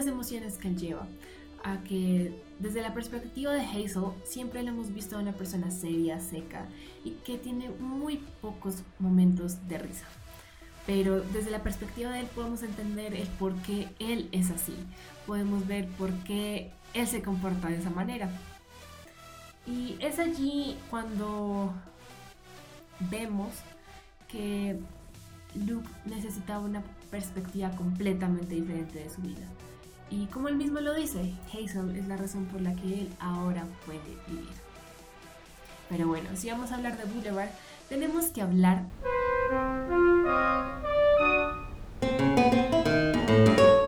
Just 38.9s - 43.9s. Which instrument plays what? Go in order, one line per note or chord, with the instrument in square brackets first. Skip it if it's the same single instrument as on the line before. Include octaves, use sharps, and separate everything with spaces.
[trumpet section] B4 C5
C4
F4
C4 C#5 D#5 F5 D#6
D5
D4 F#4 D5 D#6
[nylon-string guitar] C4
C#3
B3
C4
E4
D#3
E2
A2
G2
C#5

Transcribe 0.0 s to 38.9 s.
las emociones que él lleva, a que desde la perspectiva de Hazel siempre le hemos visto una persona seria, seca y que tiene muy pocos momentos de risa pero desde la perspectiva de él podemos entender el por qué él es así, podemos ver por qué él se comporta de esa manera. Y es allí cuando vemos que Luke necesitaba una perspectiva completamente diferente de su vida. Y como él mismo lo dice, Hazel es la razón por la que él ahora puede vivir. Pero bueno, si vamos a hablar de Boulevard, tenemos que hablar